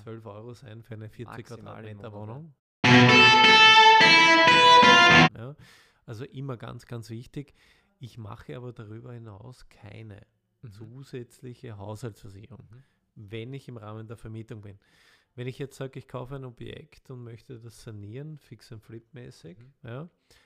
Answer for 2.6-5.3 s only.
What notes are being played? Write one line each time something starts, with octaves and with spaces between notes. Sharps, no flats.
B2
A4
A4
E4
B4
F4
E2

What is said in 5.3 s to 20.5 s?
Ja. Also immer ganz, ganz wichtig. Ich mache aber darüber hinaus keine mhm. zusätzliche Haushaltsversicherung, mhm. wenn ich im Rahmen der Vermietung bin. wenn ich jetzt sage, ich kaufe ein Objekt und möchte das sanieren, fix und flip-mäßig, mhm. ja,